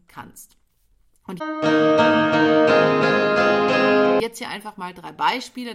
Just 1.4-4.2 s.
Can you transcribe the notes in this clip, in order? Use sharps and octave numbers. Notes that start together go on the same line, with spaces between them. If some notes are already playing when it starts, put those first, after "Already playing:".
Already playing: D#4
D#3 A#3 D#4
D#3 A#3 D#4
D#3 A#3 D#4
G#3 C4 F4 G#4
G#3 C4 F4 G#4
G#3 C4 F4 G#4
G#3 C4 F4 G#4
F3